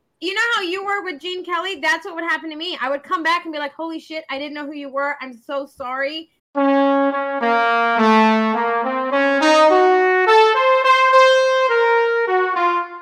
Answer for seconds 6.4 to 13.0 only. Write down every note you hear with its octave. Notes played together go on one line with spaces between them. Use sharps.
C#4
C#4
A#3
A3
A#3
C4
C#4
D#4
F#4
A4
C5
C5
C5
A#4
F#4
F4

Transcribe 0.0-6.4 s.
you know how you were with Gene Kelly? That's what would happen to me. I would come back and be like, holy shit, I didn't know who you were. I'm so sorry.